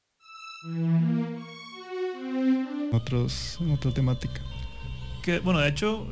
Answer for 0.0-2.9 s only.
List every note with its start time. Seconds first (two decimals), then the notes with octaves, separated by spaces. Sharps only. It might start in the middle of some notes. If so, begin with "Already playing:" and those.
0.18 E6
0.61 E3
0.96 A#3
1.32 C#6
1.71 F#4
2.12 C4
2.59 D4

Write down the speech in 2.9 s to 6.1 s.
otros, otra temática. Que, bueno, de hecho,